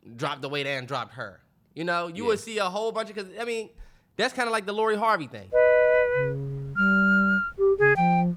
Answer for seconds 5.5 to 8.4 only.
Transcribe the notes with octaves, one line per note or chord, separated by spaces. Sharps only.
B4 D#5
C#3
G3 F6
G4
C#3 G#4
F3 G5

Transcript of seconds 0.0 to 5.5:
dropped the weight and dropped her." You know, you would see a whole bunch of because I mean, that's kind of like the Lori Harvey thing.